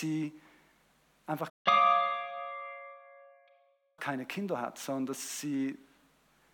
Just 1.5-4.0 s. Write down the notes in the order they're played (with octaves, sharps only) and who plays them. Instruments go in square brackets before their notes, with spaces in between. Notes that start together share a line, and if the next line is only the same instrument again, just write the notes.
[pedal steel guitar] C#5 F5 D6 D#6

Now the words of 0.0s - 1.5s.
sie einfach